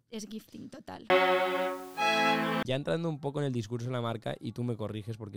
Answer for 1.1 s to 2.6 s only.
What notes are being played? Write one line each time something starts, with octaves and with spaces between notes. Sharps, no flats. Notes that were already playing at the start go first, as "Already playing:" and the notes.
Already playing: F#3 C#4
E3 A3 C4 E5 G#5